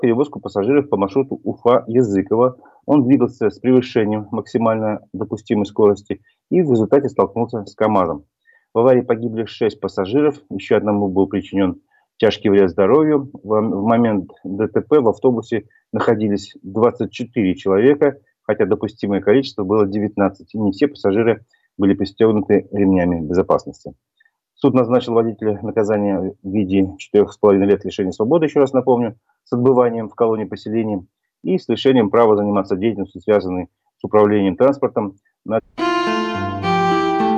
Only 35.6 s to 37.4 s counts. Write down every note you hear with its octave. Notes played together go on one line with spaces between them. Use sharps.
E4 F4
A3
G2
F3 G4
E4
A3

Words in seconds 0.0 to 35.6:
перевозку пассажиров по маршруту Уфа-Языково. Он двигался с превышением максимально допустимой скорости и в результате столкнулся с КАМАЗом. В аварии погибли 6 пассажиров, еще одному был причинен тяжкий вред здоровью. В момент ДТП в автобусе находились 24 человека, хотя допустимое количество было 19. И не все пассажиры были пристегнуты ремнями безопасности. Суд назначил водителя наказание в виде 4,5 лет лишения свободы, еще раз напомню, с отбыванием в колонии поселения и с лишением права заниматься деятельностью, связанной с управлением транспортом, на